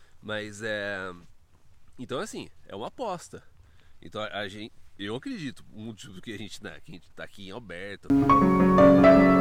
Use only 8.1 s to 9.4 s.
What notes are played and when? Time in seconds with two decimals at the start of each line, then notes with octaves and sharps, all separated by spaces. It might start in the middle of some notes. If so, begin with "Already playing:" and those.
Already playing: C#3
8.22 C#3
8.29 C#6
8.41 F#3
8.60 F#3
8.78 C#3 D5
8.98 C#3
9.04 E5
9.16 F#3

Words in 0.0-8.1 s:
Mas é. Então, assim, é uma aposta. Então, a a gente. Eu acredito, o motivo que a gente, né, que a gente tá aqui em Alberta,